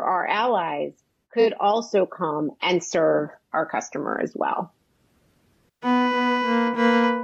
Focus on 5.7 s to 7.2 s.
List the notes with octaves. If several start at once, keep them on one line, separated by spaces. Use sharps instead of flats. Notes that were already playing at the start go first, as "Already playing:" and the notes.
B3 B4
B3
A#3
A#3 B4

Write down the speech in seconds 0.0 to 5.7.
our allies could also come and serve our customer as well.